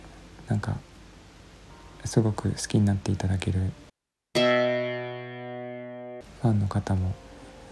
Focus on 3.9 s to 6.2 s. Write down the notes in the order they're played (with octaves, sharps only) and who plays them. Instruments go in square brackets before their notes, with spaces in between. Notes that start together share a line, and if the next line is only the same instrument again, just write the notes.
[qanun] B2 E5